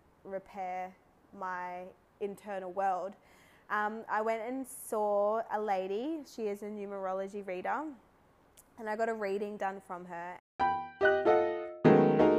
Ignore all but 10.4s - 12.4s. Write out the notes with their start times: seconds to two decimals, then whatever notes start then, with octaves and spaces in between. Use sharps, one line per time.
10.60 G5 B5
11.01 G4 D#5 F#6
11.25 F4 A4 D#5 F#5
11.85 D#3 F#3 G#3 A3 B3 C#4
12.19 A3 A#3 D#4 F#4 G#4 A#4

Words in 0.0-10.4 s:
repair my internal world, um, I went and saw a lady. She is a numerology reader, and I got a reading done from her.